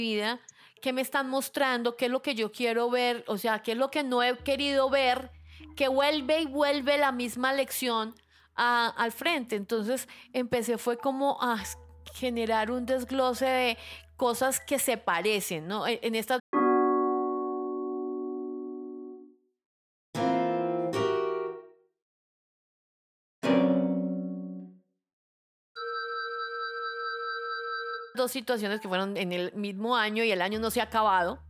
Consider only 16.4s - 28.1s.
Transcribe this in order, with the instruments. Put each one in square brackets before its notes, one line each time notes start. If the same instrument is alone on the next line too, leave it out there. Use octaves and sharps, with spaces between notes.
[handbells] B3 D4 F#4
[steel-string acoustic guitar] E3 A#3 C4 F4
F#4 G4 A#4 E5
[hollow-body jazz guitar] F#3 C4 C#4 A#4 B4 D5
[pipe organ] A#4 E6 G6